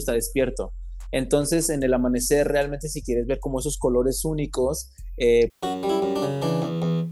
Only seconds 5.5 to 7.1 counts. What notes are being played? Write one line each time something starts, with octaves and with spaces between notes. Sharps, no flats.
F#2 F#4
G3
E4
F#2
D4
C#3
E3 D4
E2
E2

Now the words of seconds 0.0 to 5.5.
está despierto. Entonces, en el amanecer, realmente si quieres ver como esos colores únicos, eh,